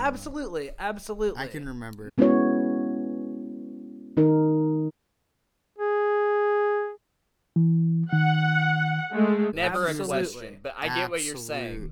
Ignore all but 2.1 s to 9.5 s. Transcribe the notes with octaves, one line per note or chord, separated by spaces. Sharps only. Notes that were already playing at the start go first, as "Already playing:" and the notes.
G#3 B3 C#4 E4 F#4 C#5
D#3 D#4 A#4
G#4
E3
D#3 F#5
G#3 A3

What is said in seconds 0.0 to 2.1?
though. absolutely, absolutely. I can remember.